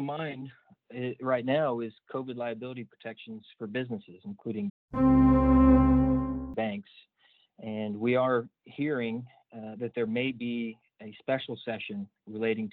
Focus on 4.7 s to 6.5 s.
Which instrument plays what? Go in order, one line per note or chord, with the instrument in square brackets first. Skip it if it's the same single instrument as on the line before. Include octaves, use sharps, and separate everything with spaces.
[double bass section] C#2 C#3 C4